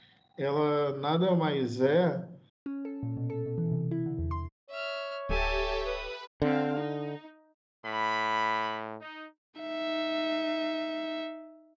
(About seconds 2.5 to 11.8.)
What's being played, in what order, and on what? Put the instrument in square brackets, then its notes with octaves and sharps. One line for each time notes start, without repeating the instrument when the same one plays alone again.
[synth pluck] C#4
A4
A#2
B2
A4
B2
E3
C3
E4
D3
E2
C6
[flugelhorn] C#5 [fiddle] E5 F6
[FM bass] D1 [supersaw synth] G4 A4 E5 [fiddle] G#5 A5
[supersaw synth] B4 [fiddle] D#6
[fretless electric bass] D3 [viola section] C4 F5
[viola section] D#4
[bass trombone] A2 [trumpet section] B5
[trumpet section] D#4
[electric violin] D#4 E5